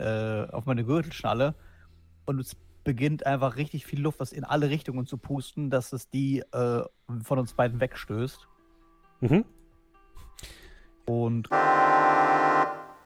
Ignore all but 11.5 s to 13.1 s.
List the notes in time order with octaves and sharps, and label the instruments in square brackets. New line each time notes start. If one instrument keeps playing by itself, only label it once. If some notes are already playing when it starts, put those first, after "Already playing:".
[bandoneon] D3 D#3 C4 D4 F4 G4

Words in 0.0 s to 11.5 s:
äh, auf meine Gürtelschnalle. Und es beginnt einfach richtig viel Luft, was in alle Richtungen zu pusten, dass es die äh, von uns beiden wegstößt Mhm. und